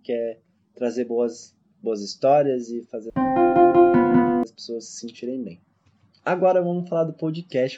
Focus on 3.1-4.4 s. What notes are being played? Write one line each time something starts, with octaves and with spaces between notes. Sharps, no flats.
C4
F4
F4
F4
B3
B3